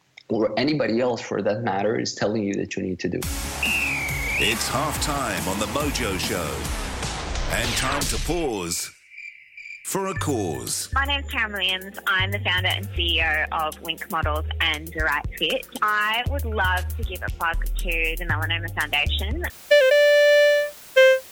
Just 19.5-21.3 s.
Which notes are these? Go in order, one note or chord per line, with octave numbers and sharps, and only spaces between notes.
D5
C5
D5
C5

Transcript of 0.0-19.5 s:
or anybody else for that matter is telling you that you need to do. It's half time on the Mojo Show. And time to pause for a cause. My name's Karen Williams. I'm the founder and CEO of Wink Models and The Right Fit. I would love to give a plug to the Melanoma Foundation.